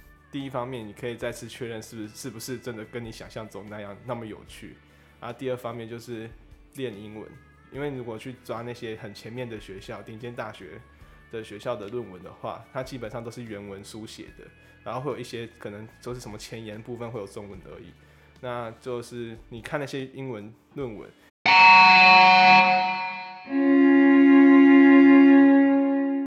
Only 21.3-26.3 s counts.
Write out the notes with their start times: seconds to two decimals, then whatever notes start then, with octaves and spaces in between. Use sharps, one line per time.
21.46 F#5 A#5
23.49 C#4 F4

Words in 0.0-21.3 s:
第一方面你可以再次确认是不是是不是真的跟你想象中那样那么有趣。然后第二方面就是练英文。因为如果去抓那些很前面的学校、顶尖大学的学校的论文的话，它基本上都是原文书写的，然后会有一些可能就是什么前言部分会有中文而已。那就是你看那些英文论文，